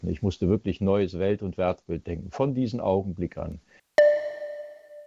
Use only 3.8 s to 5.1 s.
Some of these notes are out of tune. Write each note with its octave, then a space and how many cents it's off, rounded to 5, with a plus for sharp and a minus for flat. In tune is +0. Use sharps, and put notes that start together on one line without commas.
D5 +10